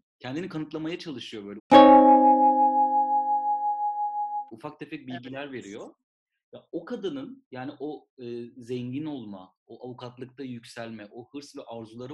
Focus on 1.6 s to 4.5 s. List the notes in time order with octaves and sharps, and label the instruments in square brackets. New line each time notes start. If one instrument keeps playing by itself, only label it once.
[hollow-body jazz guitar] C4 D#4 C#5 [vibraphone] G#5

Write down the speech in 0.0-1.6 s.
Kendini kanıtlamaya çalışıyor böyle.